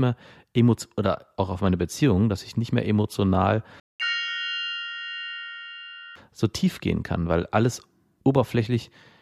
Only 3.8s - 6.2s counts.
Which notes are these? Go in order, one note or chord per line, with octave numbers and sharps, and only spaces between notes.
F6 F#6 A#6 C#7 F7